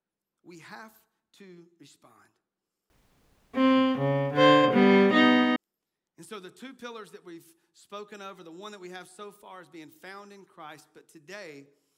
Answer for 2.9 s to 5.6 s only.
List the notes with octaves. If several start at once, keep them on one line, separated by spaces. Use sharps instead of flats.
C4
C#3
D3 C5
G3 B3
B3 D#4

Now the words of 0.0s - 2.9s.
We have to respond.